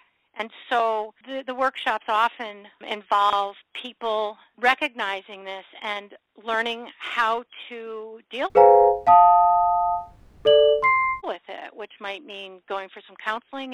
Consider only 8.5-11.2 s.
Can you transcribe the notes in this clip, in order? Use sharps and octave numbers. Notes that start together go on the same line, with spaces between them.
G#4 B4 C5 F5 G#5 A#5
F5 A5 D#6
A4 D5 F#7
C6 C7